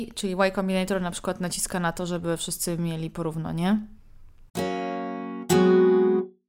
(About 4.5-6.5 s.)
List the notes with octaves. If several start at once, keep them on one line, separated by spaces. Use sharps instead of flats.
F#3 A#3 C#4
F#3 G#3 B3 C4 F#4 G#4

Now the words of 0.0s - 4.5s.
czyli Y Combinator na przykład naciska na to, żeby wszyscy mieli porówno, nie?